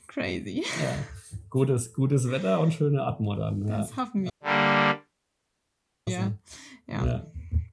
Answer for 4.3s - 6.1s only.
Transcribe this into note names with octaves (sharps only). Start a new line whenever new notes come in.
D3 G3 A#3